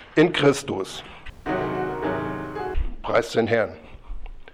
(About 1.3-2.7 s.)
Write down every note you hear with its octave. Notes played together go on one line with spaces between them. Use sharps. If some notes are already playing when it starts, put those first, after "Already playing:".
C3 D#3 F#3 F#4
G#4
F#4
A#4
C3 D#3 F#3 G#4
G#4
F#4